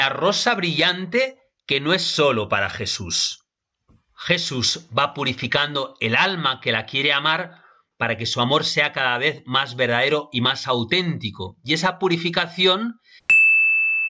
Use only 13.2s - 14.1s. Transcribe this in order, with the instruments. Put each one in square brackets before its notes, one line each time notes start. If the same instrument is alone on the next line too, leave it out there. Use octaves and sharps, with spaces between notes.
[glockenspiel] E7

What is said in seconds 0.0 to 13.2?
la rosa brillante que no es solo para Jesús. Jesús va purificando el alma que la quiere amar para que su amor sea cada vez más verdadero y más auténtico. Y esa purificación